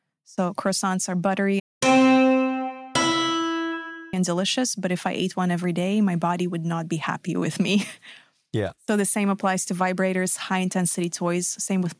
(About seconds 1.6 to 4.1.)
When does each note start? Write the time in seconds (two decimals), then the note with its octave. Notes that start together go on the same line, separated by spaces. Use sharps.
1.82 C4
2.95 E4